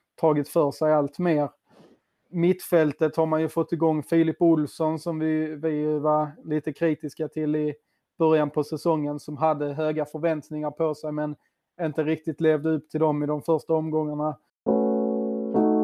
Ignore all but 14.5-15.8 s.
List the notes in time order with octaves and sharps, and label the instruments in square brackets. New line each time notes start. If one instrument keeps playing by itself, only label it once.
[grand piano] A3 C#4 F#4 B4
A3 D#4 F#4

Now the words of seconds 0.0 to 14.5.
tagit för sig allt mer. Mittfältet har man ju fått igång Filip Olsson som vi, vi var lite kritiska till i, början på säsongen som hade höga förväntningar på sig men inte riktigt levde upp till dem i de första omgångarna.